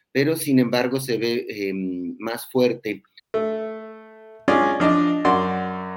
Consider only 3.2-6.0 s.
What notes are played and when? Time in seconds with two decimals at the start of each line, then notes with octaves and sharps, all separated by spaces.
3.34 A3
4.48 G#3 C#4 F4 G#4 D5
4.80 F3 D4 D5 D#5
5.25 F#2 F#4 D5 C6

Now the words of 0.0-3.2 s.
pero sin embargo se ve em, más fuerte